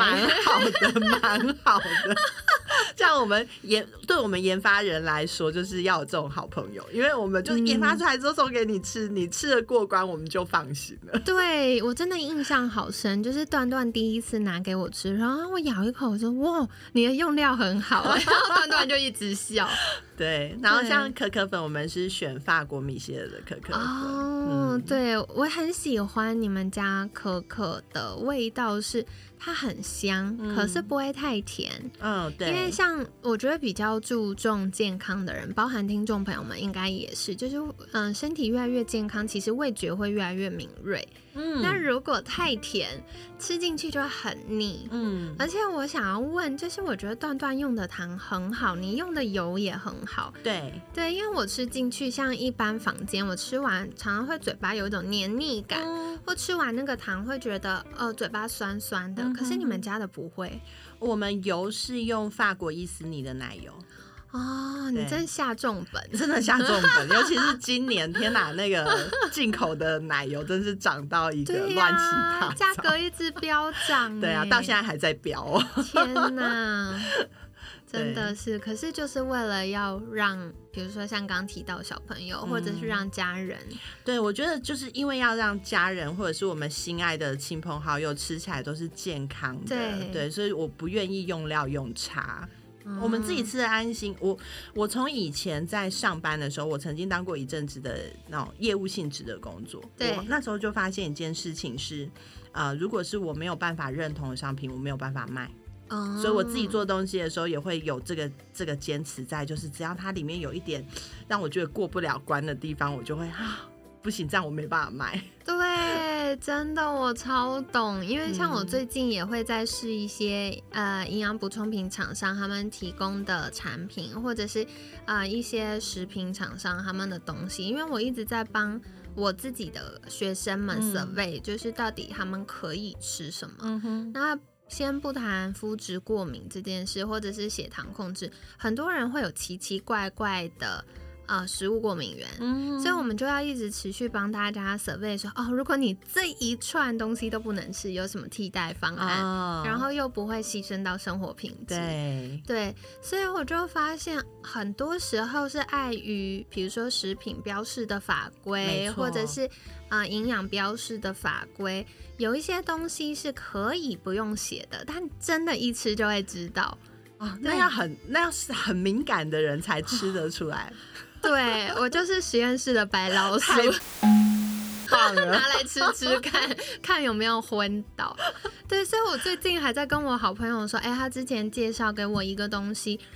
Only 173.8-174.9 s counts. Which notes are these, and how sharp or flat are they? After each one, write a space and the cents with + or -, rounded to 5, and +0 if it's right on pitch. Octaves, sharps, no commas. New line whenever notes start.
G#3 +35 G#5 -5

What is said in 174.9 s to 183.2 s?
拿来吃吃看看有没有昏倒。对，所以我最近还在跟我好朋友说，哎，他之前介绍给我一个东西，